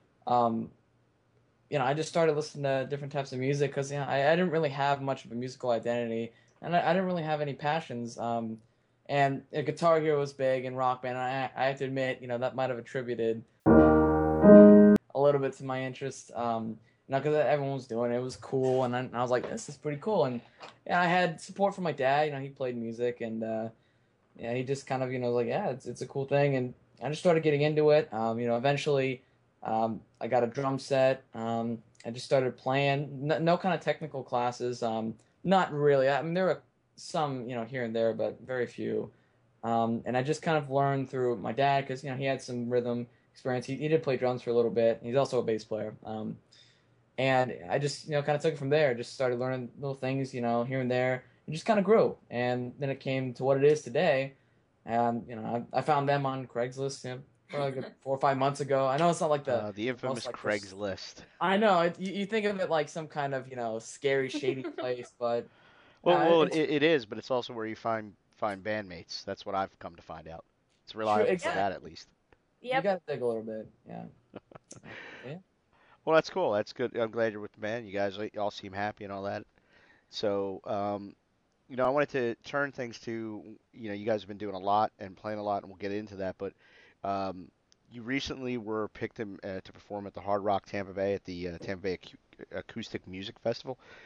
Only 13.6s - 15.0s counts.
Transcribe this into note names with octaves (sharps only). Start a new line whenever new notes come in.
D#2 D#3 A#3 D#4
G#3 D#4